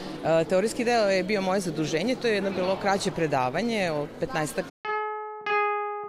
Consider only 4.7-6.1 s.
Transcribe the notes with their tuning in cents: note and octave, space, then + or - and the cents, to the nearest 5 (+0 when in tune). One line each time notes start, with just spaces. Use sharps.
G#4 +45
G#4 -5